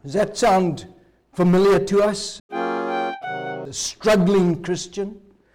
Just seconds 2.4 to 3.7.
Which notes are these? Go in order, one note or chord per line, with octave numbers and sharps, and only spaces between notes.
F#3 A#3 C#4 F4 G#4 G5
G5
C3 D#3 F#3 F#5